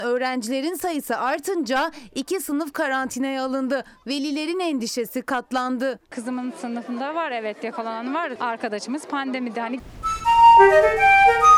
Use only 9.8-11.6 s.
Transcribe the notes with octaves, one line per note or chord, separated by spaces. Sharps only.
E6
A#5
A#5
G4
D#5
A4
G5
A#4
D#6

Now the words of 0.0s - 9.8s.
öğrencilerin sayısı artınca iki sınıf karantinaya alındı. Velilerin endişesi katlandı. Kızımın sınıfında var evet yakalanan var. Arkadaşımız pandemide hani